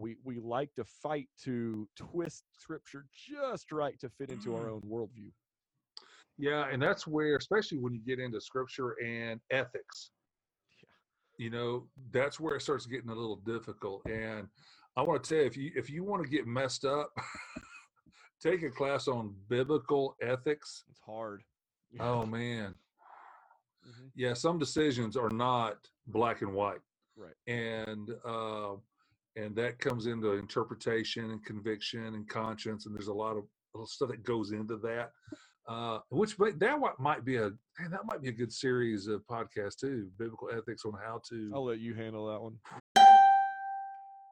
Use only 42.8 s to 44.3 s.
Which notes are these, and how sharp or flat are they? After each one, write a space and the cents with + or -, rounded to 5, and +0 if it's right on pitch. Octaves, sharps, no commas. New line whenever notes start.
G5 +0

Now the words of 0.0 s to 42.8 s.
We we like to fight to twist scripture just right to fit into our Mm. own worldview. Yeah, and that's where, especially when you get into scripture and ethics. You know, that's where it starts getting a little difficult. And I want to tell you, if you if you want to get messed up, take a class on biblical ethics. It's hard. Oh man, Mhm. yeah, some decisions are not black and white, Right. and uh, and that comes into interpretation and conviction and conscience, and there's a lot of little stuff that goes into that. Uh, which that what might be a man, that might be a good series of podcasts too, biblical ethics on how to. I'll let you handle that one.